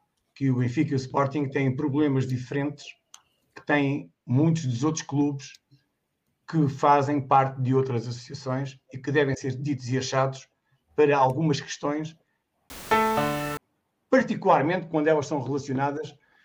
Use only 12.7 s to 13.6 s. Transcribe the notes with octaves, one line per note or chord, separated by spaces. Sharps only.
A3 A4
D3